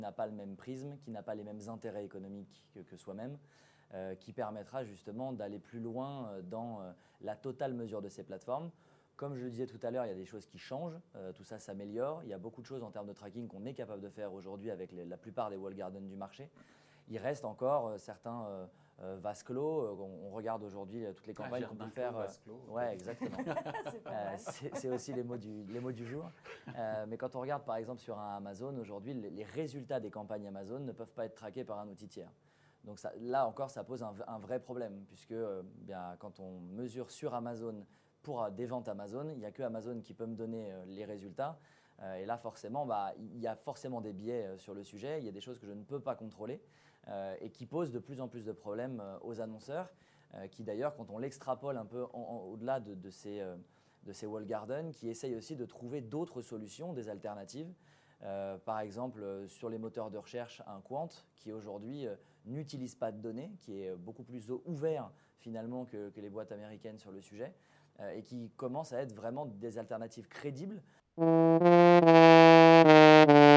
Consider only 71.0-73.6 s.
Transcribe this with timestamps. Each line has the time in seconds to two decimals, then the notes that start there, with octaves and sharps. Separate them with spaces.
71.19 E3
71.61 F3
72.02 E3
72.84 D#3
73.26 D3